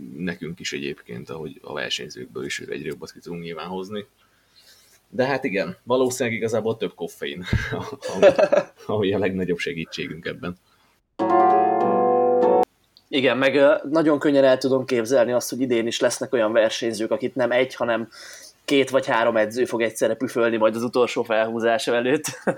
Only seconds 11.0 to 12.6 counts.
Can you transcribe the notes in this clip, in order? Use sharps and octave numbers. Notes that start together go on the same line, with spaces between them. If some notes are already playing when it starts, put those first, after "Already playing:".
A2 F#3 A3 E4
F4
G4
G#4
B2 G3
A2 F#3 A3 A4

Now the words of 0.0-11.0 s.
nekünk is egyébként, ahogy a versenyzőkből is egyre jobbat ki tudunk nyilván hozni. De hát igen, valószínűleg igazából több koffein, ami, ami a legnagyobb segítségünk ebben.